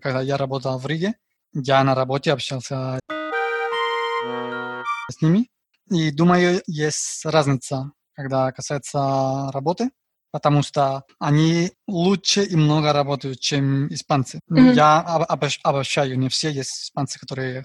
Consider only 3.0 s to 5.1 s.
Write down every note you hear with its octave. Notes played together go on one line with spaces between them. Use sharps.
D#4 D#6 F#6 B6
A#4 G5
A#5 C6 A#6 G7
B2
F6
D6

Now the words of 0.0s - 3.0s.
когда я работал в Риге, я на работе общался